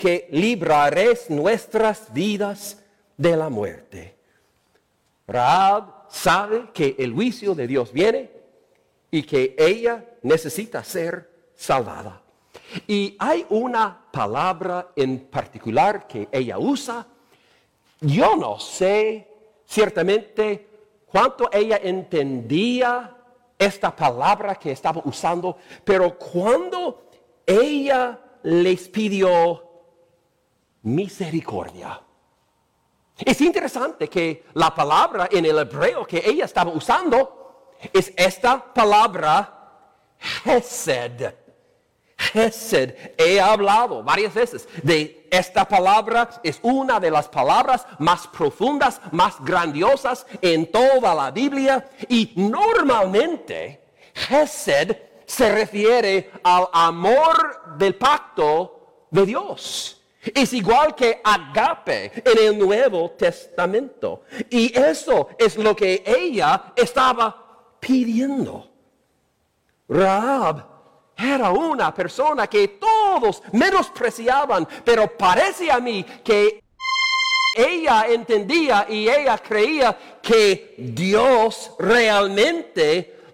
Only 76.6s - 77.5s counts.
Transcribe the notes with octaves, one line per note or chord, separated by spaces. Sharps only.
C6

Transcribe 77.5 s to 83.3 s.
ella entendía y ella creía que Dios realmente